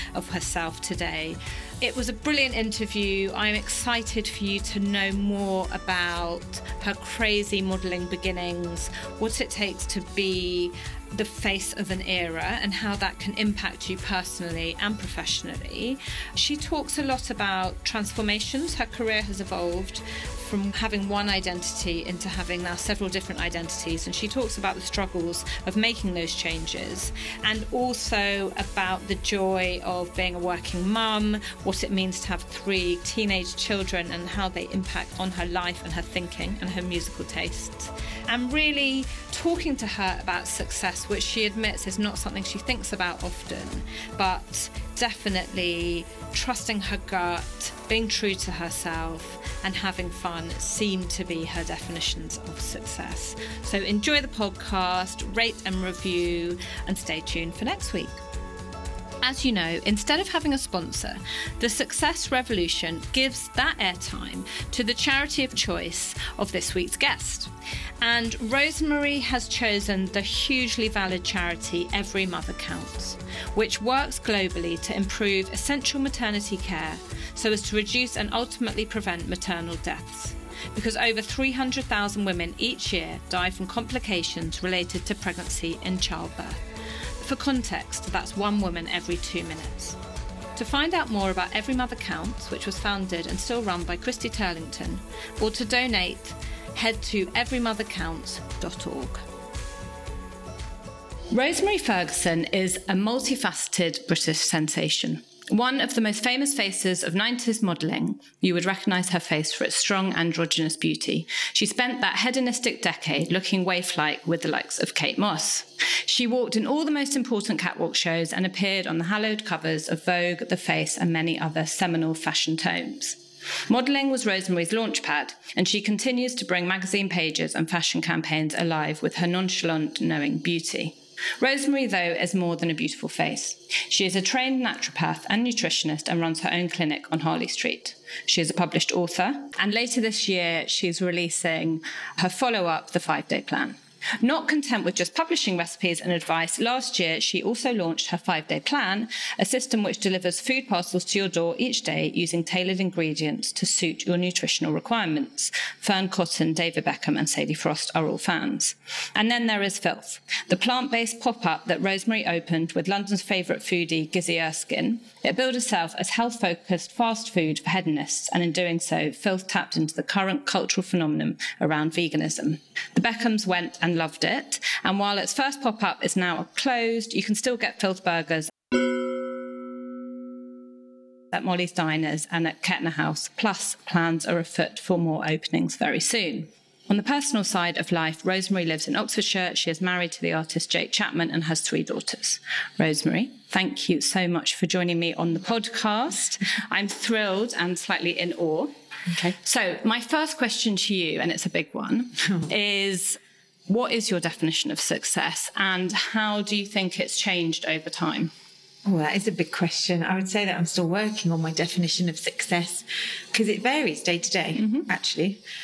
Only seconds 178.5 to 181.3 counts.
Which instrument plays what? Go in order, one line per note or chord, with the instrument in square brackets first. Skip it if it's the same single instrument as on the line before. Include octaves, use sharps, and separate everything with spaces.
[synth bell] B3 F#4 C5 E6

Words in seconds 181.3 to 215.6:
at Molly's Diners and at Kettner House. Plus, plans are afoot for more openings very soon. On the personal side of life, Rosemary lives in Oxfordshire. She is married to the artist Jake Chapman and has three daughters. Rosemary, thank you so much for joining me on the podcast. I'm thrilled and slightly in awe. Okay. So, my first question to you, and it's a big one, is what is your definition of success and how do you think it's changed over time? Oh, that is a big question. I would say that I'm still working on my definition of success because it varies day to day, mm-hmm. actually.